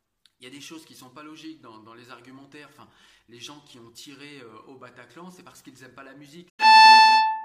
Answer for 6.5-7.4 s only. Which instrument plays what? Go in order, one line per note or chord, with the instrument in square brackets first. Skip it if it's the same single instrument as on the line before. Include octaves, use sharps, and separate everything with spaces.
[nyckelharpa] A5